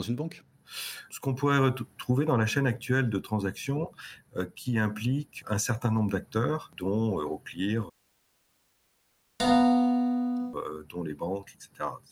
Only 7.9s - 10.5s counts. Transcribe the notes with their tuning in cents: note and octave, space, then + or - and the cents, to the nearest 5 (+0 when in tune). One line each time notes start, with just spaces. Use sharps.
B3 +0 F5 +0 A#5 -15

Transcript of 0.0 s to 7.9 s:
une banque? Ce qu'on pourrait retrouver dans la chaîne actuelle de transactions euh, qui implique un certain nombre d'acteurs, dont Euroclear,